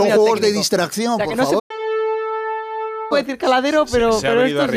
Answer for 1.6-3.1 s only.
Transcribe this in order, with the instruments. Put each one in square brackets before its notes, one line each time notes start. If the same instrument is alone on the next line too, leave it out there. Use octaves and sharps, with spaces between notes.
[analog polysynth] A4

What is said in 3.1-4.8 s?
puede decir caladero, pero, se ha pero venido esto sí.